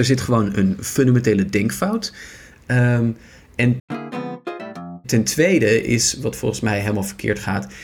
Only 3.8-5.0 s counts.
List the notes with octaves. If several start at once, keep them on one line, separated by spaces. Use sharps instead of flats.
D3 A#3 E4 G#4
D3 F3 G#3 B3 C4
F4 G#4 C5 D#5
A2 G3 E5
F2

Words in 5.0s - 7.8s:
ten tweede is, wat volgens mij helemaal verkeerd gaat,